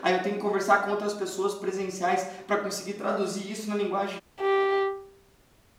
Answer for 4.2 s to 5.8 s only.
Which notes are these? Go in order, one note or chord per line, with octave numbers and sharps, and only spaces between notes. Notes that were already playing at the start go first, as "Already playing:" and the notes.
G4